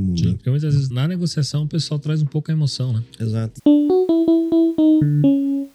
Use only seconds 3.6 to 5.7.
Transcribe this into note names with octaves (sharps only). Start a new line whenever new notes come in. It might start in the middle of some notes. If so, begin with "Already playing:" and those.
D4
F#4
E4
E4
E4
D#4
D3
C#4